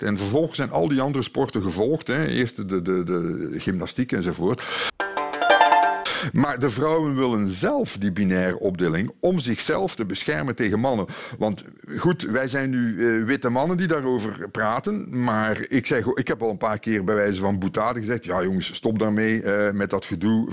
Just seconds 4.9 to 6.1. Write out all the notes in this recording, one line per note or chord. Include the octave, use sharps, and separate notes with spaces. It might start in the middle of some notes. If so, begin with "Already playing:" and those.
G3
D3
D3
F5
D3 D5 G5
F5 A5
D3
F5 A5
G3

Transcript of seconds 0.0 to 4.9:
En vervolgens zijn al die andere sporten gevolgd. Hè? Eerst de, de, de gymnastiek enzovoort.